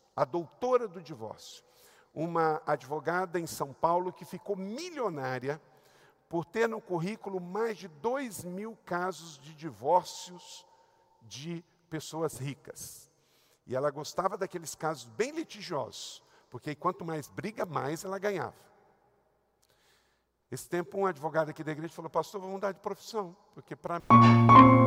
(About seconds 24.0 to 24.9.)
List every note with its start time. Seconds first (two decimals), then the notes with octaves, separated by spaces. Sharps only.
24.10 A#2 C#6
24.49 C#6
24.55 C4 C6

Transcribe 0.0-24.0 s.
a doutora do divórcio, uma advogada em São Paulo que ficou milionária por ter no currículo mais de dois mil casos de divórcios de pessoas ricas. E ela gostava daqueles casos bem litigiosos, porque quanto mais briga, mais ela ganhava. Esse tempo, um advogado aqui da igreja falou: Pastor, vamos mudar de profissão, porque para